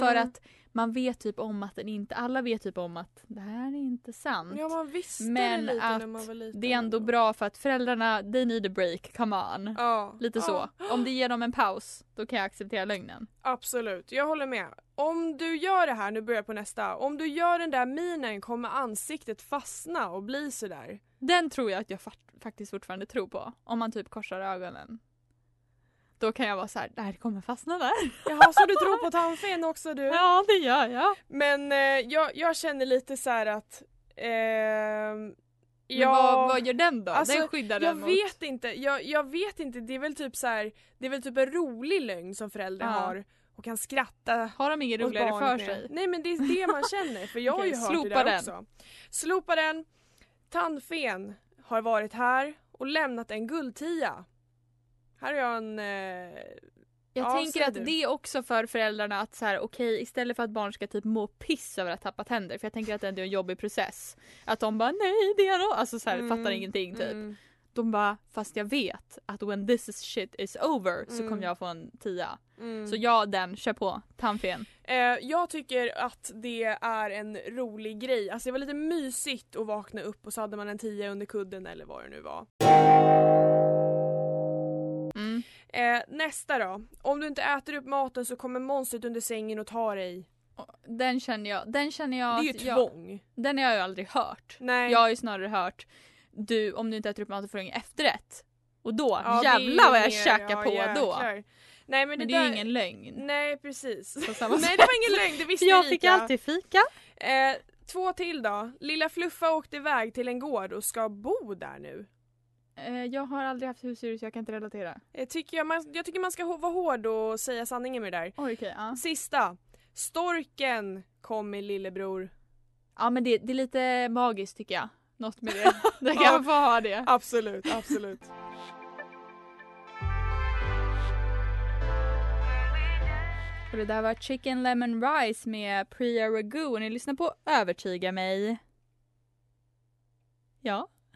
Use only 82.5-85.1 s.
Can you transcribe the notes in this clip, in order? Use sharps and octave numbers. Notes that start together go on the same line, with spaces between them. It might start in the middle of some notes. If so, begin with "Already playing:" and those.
D#3 G#3 C4 D#4 F#4